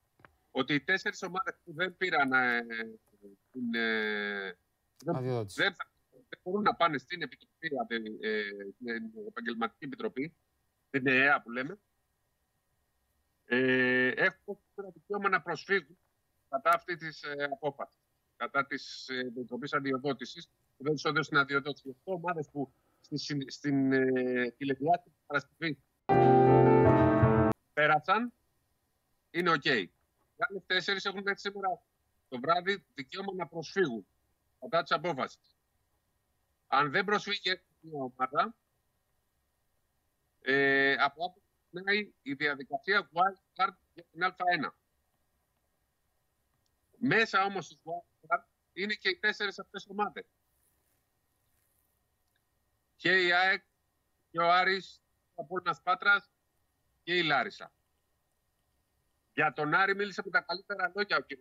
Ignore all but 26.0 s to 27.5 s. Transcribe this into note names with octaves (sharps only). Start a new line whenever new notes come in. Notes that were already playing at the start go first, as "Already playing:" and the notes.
C3 F3 A#3 D4 G4
C3 F3 A#3 D4 A4
A4
A2 A3 D#4
A2 A3 D#4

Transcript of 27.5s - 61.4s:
πέρασαν, είναι οκ. Οι άλλες τέσσερις έχουν μέχρι σήμερα το βράδυ δικαίωμα να προσφύγουν κατά της απόφασης. Αν δεν προσφύγει μια ομάδα, ε, από άποψη ξεκινάει η διαδικασία wild card για την Α1. Μέσα όμως στις wild card είναι και οι τέσσερις αυτές ομάδες. Και η ΑΕΚ και ο Άρης, ο Απόλλωνας Πάτρας και η Λάρισα. Για τον Άρη μίλησε με τα καλύτερα λόγια ο κ.